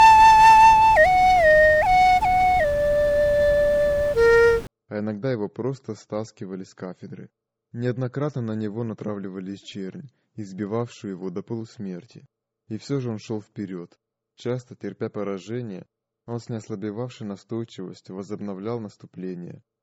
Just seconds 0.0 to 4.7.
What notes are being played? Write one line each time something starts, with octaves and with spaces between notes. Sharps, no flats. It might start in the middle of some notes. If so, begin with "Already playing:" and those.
Already playing: A5
D#5
F#5
D#5
A5
F#5
A5
F#5
D#5
D5
A#4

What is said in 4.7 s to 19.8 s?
а иногда его просто стаскивали с кафедры. Неоднократно на него натравливались чернь, избивавшую его до полусмерти. И все же он шел вперед. Часто, терпя поражение, он с неослабевавшей настойчивостью возобновлял наступление.